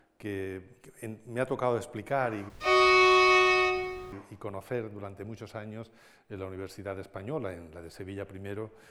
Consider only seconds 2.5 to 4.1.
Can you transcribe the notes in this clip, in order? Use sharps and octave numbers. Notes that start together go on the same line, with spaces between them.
F#4 D#5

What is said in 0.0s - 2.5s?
que, me ha tocado explicar